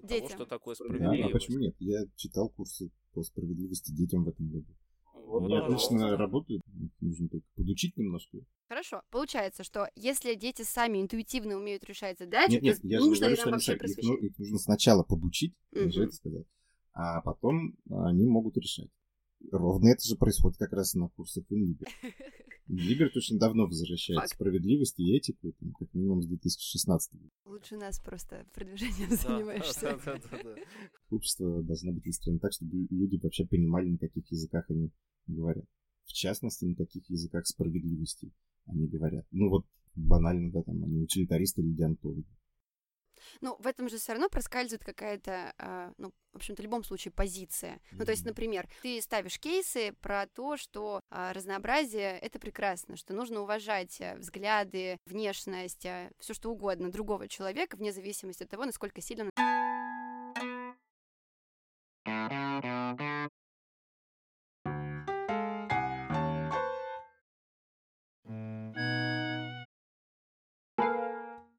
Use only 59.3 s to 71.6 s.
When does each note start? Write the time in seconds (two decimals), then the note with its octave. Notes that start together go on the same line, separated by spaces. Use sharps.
59.37 B3 G#5 A5
60.36 A#3 B3
62.07 A2
62.31 C#3
62.64 B2
63.00 D3
64.66 D2
65.07 G4
65.28 G#3 A4 F5
65.70 C2 F#5 G#5 C7
66.10 D#2 C#4 A5
66.51 B4 C5 A5 C#6
68.26 A2
68.77 B2 D#4 F#5 G#6
70.78 A#3 A4 B4 F5 G#5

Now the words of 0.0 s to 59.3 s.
Детям. того, что такое справедливость. Да, а почему нет? Я читал курсы по справедливости детям в этом году. Вот, Они отлично работают, нужно только подучить немножко. Хорошо. Получается, что если дети сами интуитивно умеют решать задачи, нет, нет, я нужно говорю, ли нам вообще их, их нужно сначала подучить, угу. это сказал, а потом они могут решать. Ровно это же происходит как раз на курсах Инлибер. Инлибер очень давно возвращает Факт. справедливость и этику, там, как минимум с 2016 года. Лучше нас просто продвижением занимаешься. Общество должно быть выстроено так, чтобы люди вообще понимали, на каких языках они говорят. В частности, на каких языках справедливости они говорят. Ну вот банально, да, там они утилитаристы или диантологи. Ну, в этом же все равно проскальзывает какая-то, э, ну, в общем-то, в любом случае позиция. Mm-hmm. Ну, то есть, например, ты ставишь кейсы про то, что э, разнообразие это прекрасно, что нужно уважать э, взгляды, внешность, э, все что угодно другого человека, вне зависимости от того, насколько сильно он